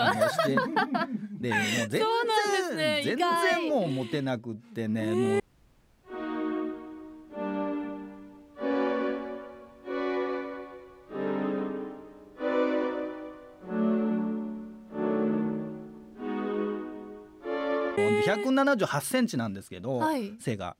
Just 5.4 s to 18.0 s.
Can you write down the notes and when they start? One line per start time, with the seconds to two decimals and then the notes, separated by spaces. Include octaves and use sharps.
6.07 A#3 D#4 F#4
7.33 G3 A#3 D4
8.59 A#3 C#4 F#4 B4 D5
9.86 C#4 F#4 B4 D5
11.12 D3 G3 C4 D#4 G#4
12.39 C4 D#4 F#4 B4 D5
13.64 F#3 A3 D4
14.90 D#3 F#3 A3 D4
16.17 G#3 B3 D#4 F#4
17.43 C#4 F4 A4 D5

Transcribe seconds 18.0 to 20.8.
178センチなんですけど、はい、背が。